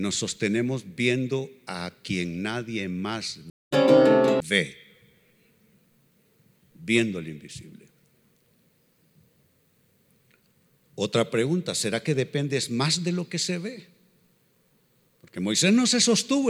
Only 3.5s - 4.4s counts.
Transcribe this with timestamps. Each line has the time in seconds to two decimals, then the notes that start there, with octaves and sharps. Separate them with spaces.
3.72 G3 C4 C#4 D6
3.88 C3 D#3 C#4 G4
4.05 A3
4.24 G#3 E5